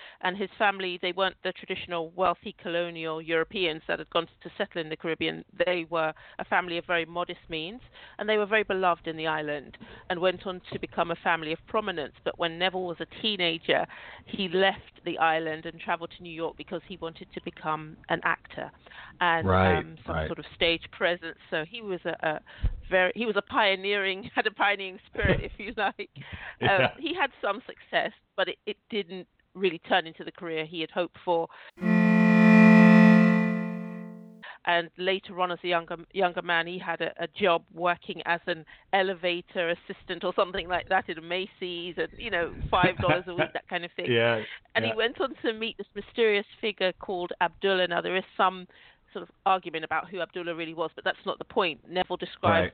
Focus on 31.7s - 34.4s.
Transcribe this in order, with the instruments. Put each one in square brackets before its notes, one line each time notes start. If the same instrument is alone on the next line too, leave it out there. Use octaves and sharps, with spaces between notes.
[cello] F3 A3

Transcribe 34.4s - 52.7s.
And later on, as a younger younger man, he had a, a job working as an elevator assistant or something like that at a Macy's, and you know, five dollars a week, that kind of thing. Yeah. And yeah. he went on to meet this mysterious figure called Abdullah. Now there is some sort of argument about who Abdullah really was, but that's not the point. Neville describes Right.